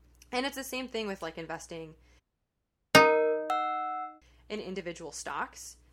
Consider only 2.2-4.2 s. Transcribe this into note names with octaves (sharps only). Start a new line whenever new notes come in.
D#4 A#4
F#5 E6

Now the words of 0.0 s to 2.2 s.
and it's the same thing with like investing